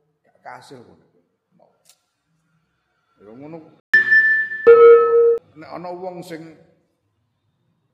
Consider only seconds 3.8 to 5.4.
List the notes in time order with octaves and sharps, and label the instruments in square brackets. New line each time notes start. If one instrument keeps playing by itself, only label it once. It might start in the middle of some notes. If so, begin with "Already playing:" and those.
[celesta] A6
A#4